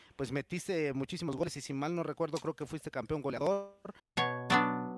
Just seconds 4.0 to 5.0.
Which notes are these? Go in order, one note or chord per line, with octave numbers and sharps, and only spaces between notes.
B2 C#5
F#3 B3 D4 D5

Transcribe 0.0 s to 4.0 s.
pues metiste muchísimos goles y si mal no recuerdo, creo que fuiste campeón goleador.